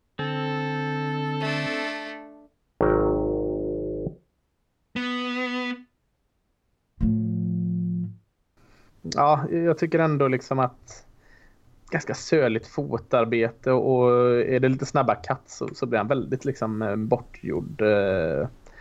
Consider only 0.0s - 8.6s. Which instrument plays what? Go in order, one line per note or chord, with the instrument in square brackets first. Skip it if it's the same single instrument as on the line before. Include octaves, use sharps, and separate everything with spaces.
[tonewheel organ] D3 [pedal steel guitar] C4 [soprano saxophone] A4
[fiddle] A3 D4
[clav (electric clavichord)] G#1 C3 F#3 A#4 G5
[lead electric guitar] B3
[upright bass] A2 F3